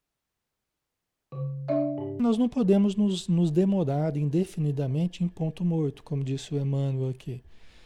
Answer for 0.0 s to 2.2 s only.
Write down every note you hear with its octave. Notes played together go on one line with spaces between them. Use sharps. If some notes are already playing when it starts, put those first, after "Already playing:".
C#3
D4 D5 E5
G#2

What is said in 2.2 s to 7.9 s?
nós não podemos nos, nos demorar indefinidamente em ponto morto, como disse o Emmanuel aqui.